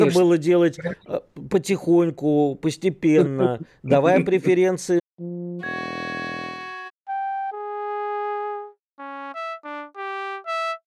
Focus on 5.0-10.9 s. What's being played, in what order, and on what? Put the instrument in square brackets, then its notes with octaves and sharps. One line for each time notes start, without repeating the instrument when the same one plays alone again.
[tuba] F3
[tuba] E1 [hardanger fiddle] F#4 [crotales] G#6
[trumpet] G5
G#4
C#4
E5
D4
G4
E5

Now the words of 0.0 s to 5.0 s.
надо было делать э, потихоньку, постепенно, давая преференции